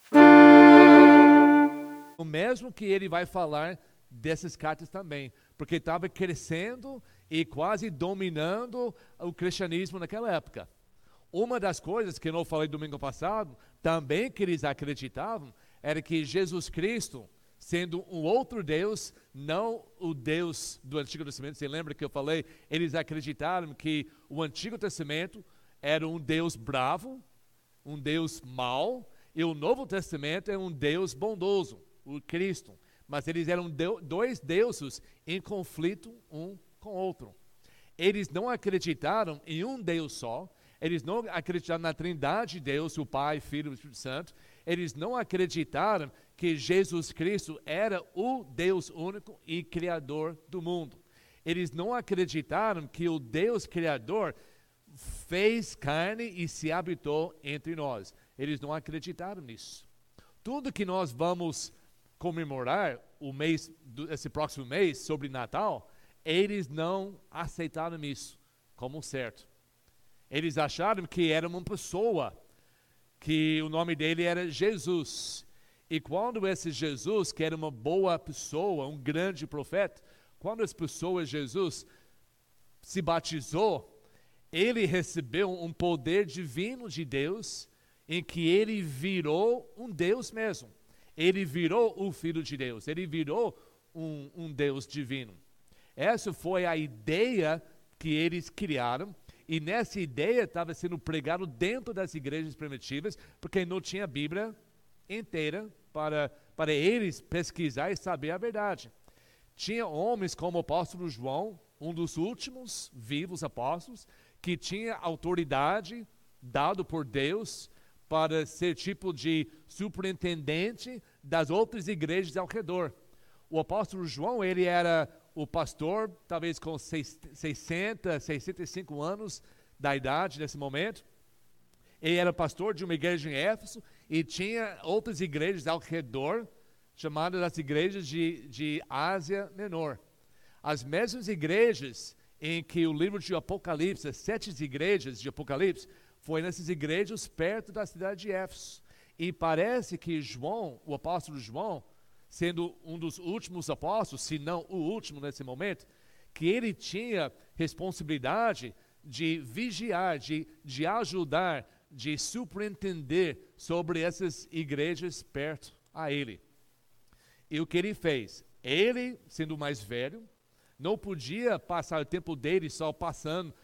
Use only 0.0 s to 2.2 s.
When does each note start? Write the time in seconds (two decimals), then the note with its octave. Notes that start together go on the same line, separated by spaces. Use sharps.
0.14 D3 D4 F4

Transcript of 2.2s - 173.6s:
o mesmo que ele vai falar dessas cartas também, porque estava crescendo e quase dominando o cristianismo naquela época. Uma das coisas que eu não falei domingo passado, também que eles acreditavam, era que Jesus Cristo sendo um outro Deus, não o Deus do Antigo Testamento. Você lembra que eu falei? Eles acreditaram que o Antigo Testamento era um Deus bravo, um Deus mau, e o Novo Testamento é um Deus bondoso, o Cristo. Mas eles eram dois deuses em conflito um com o outro. Eles não acreditaram em um Deus só, eles não acreditaram na Trindade de Deus, o Pai, Filho e Espírito Santo. Eles não acreditaram que Jesus Cristo era o Deus único e Criador do mundo. Eles não acreditaram que o Deus Criador fez carne e se habitou entre nós. Eles não acreditaram nisso. Tudo que nós vamos comemorar o mês, esse próximo mês, sobre Natal, eles não aceitaram isso como certo. Eles acharam que era uma pessoa, que o nome dele era Jesus. E quando esse Jesus, que era uma boa pessoa, um grande profeta, quando essa pessoa, Jesus, se batizou, ele recebeu um poder divino de Deus, em que ele virou um Deus mesmo. Ele virou o Filho de Deus, ele virou um, um Deus divino. Essa foi a ideia que eles criaram e nessa ideia estava sendo pregado dentro das igrejas primitivas, porque não tinha Bíblia inteira para, para eles pesquisar e saber a verdade. Tinha homens como o apóstolo João, um dos últimos vivos apóstolos, que tinha autoridade dado por Deus para ser tipo de superintendente das outras igrejas ao redor. O apóstolo João, ele era o pastor, talvez com 60, 65 anos da idade nesse momento. Ele era pastor de uma igreja em Éfeso e tinha outras igrejas ao redor, chamadas as igrejas de, de Ásia Menor. As mesmas igrejas em que o livro de Apocalipse, as sete igrejas de Apocalipse, foi nessas igrejas perto da cidade de Éfeso. E parece que João, o apóstolo João, sendo um dos últimos apóstolos, se não o último nesse momento, que ele tinha responsabilidade de vigiar, de, de ajudar, de superintender sobre essas igrejas perto a ele. E o que ele fez? Ele, sendo mais velho, não podia passar o tempo dele só passando